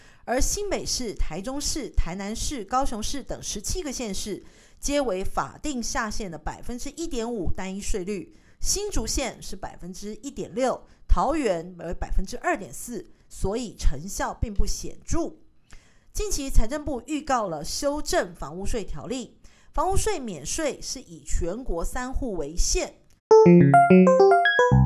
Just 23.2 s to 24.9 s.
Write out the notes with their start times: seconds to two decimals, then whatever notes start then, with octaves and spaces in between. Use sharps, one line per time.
23.31 A4
23.46 F3
23.61 C#3
23.74 F5
23.90 F#3
24.07 C5
24.20 G4
24.31 F5
24.45 G#6
24.59 B4
24.72 C2